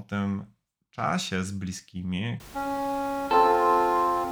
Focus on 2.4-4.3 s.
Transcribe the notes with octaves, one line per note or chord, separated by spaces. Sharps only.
C#4
C4 F4 A4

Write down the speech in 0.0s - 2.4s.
tym czasie z bliskimi,